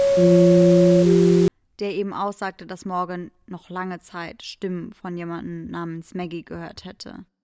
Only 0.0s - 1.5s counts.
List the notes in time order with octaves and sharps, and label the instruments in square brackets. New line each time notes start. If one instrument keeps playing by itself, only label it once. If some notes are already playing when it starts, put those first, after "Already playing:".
Already playing: [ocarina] C#5
[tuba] F3
[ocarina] G4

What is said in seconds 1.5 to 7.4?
der eben aussagte, dass Morgan noch lange Zeit Stimmen von jemandem namens Maggie gehört hätte.